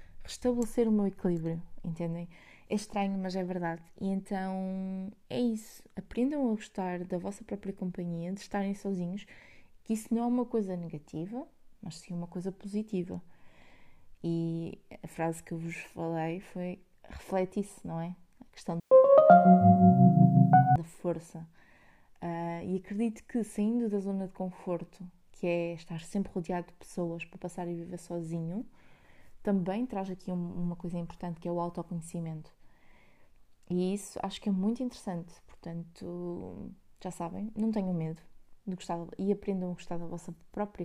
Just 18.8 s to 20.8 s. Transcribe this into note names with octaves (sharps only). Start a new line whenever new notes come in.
C5
C#5
D#5
F#3 F5
F#3
G#2
F#3
C3
D#3
C3
C3
C#3 F#5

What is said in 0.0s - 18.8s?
restabelecer o meu equilíbrio, entendem? É estranho, mas é verdade. E então é isso. Aprendam a gostar da vossa própria companhia, de estarem sozinhos, que isso não é uma coisa negativa, mas sim uma coisa positiva. E a frase que eu vos falei foi: reflete isso, não é? A questão